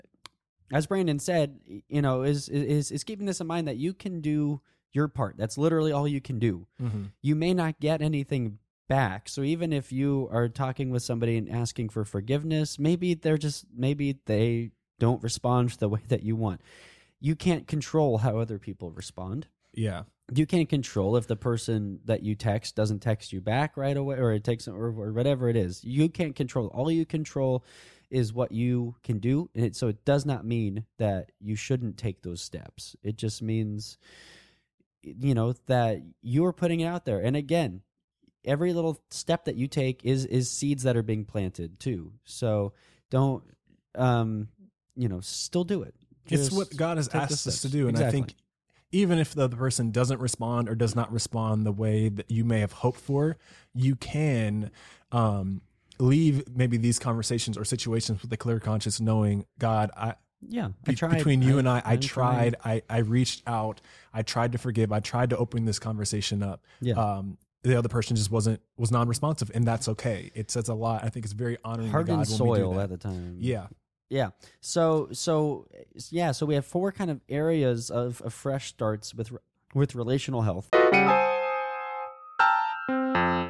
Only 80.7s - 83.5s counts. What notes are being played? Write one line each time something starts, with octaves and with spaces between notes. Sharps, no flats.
F4 F#4 A4 B4 D#5
C#3 G3 F#5 G5 C#7 D#7
C5 F#5 G#5 A5 D#6 E6
G5 A5 A#5 E6 F6 G6
C4
F2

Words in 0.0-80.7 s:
as Brandon said, you know, is is is keeping this in mind that you can do your part. That's literally all you can do. Mm-hmm. You may not get anything back. So even if you are talking with somebody and asking for forgiveness, maybe they're just maybe they don't respond the way that you want. You can't control how other people respond. Yeah. You can't control if the person that you text doesn't text you back right away or it takes or, or whatever it is. You can't control. All you control is what you can do. And it, so it does not mean that you shouldn't take those steps. It just means you know that you're putting it out there. And again, every little step that you take is is seeds that are being planted too. So don't um you know, still do it. it's what God has asked us to do. And Exactly. I think even if the other person doesn't respond or does not respond the way that you may have hoped for, you can um, leave maybe these conversations or situations with a clear conscience, knowing God, I, yeah, I be- between you and I, I I'm tried, I, I reached out, I tried to forgive, I tried to open this conversation up. Yeah. Um, the other person just wasn't was non-responsive, and that's okay. It says a lot. I think it's very honoring to hardened God when we do soil at the time. Yeah, Yeah. So so yeah, so we have four kind of areas of, of fresh starts with with relational health.